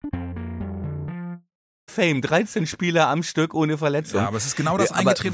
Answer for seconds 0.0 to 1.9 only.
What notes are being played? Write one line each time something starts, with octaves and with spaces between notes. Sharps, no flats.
D4
F2 C4
A#3
F2 G3
D3
F3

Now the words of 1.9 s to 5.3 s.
Fame, 13 Spieler am Stück ohne Verletzung. Ja, aber es ist genau das eingetreten,